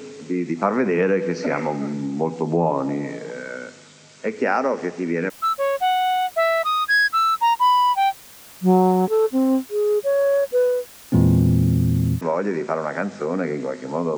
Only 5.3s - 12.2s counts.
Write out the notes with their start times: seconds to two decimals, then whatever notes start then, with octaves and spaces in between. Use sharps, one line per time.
5.42 E6
5.58 C#5
5.81 F#5
6.36 E5
6.65 D#6
6.88 G#6
7.13 E6
7.41 A#5
7.60 B5
7.96 G5
8.63 F#3
9.09 A4
9.32 C4
9.70 G#4
10.04 C#5
10.52 B4
11.12 E2 A#2 E3 G#3 C4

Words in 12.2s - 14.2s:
voglia di fare una canzone che in qualche modo